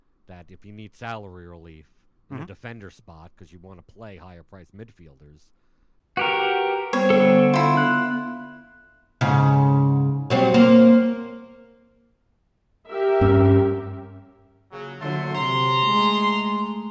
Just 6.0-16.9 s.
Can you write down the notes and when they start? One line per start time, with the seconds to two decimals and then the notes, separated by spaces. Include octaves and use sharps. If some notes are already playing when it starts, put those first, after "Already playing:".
6.17 F#4 G4 A#4 B4
6.93 G3 B3 C5 C#5
7.10 D3 A4
7.53 B3 E4 F4
7.77 F#6
9.21 G#2 C#3
10.30 F#3 G3 C4
10.54 A#3 C5
12.89 G4 A#4 E5
13.21 G2 C#4
14.72 A#2 C#3 F#3
15.01 A#2 D3 F#3 A3 C6
15.35 C3 A#5 C6
15.86 G#3 A3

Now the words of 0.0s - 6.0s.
that if you need salary relief in Mm-hmm. a defender spot because you want to play higher priced midfielders,